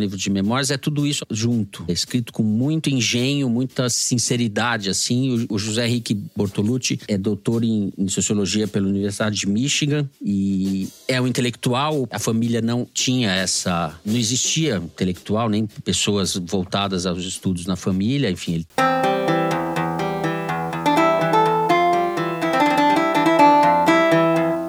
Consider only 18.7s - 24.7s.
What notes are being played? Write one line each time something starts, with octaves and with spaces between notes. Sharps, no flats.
E2 C4
G3
E3
E2
E2
G3
E3
E2
E2
D4
G3 E4
E3
A4
E2
F2 F4
G3
E3
F2 E4
C4
D4
F2 C4
D4
G3
E4
E3 D4
E4
F2 D4
F2
G3 E4
E3
F2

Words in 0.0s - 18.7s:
livro de memórias, é tudo isso junto. É escrito com muito engenho, muita sinceridade, assim. O, José Henrique Bortolucci é doutor em, em sociologia pela Universidade de Michigan e é um intelectual. A família não tinha essa. Não existia intelectual, nem pessoas voltadas aos estudos na família, enfim.